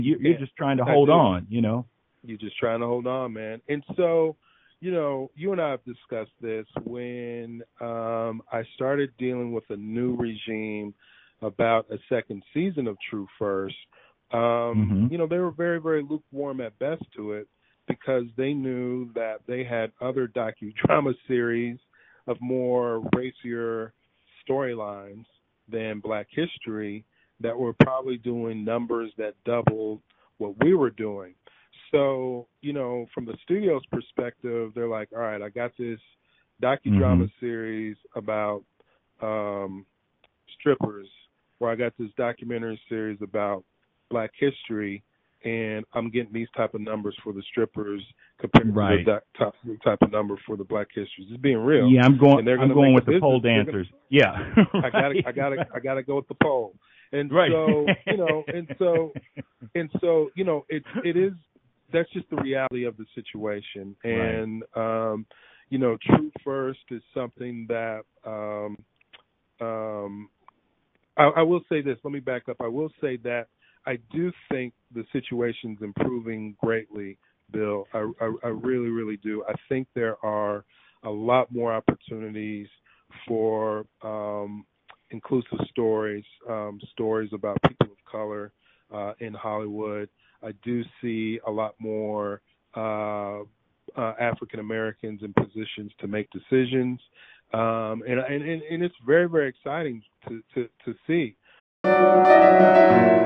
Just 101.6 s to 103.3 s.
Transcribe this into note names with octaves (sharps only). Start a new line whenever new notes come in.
F#3 D5
F#3
F#3
D5
E4 D#5
E5
F#3
F#3 D#5
E4 E5
A#2
E4